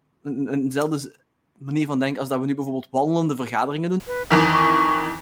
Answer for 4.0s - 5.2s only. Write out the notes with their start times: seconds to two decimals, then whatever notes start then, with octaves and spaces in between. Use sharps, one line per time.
4.07 B4
4.30 F2 D#3 E3 G#5
4.52 C#6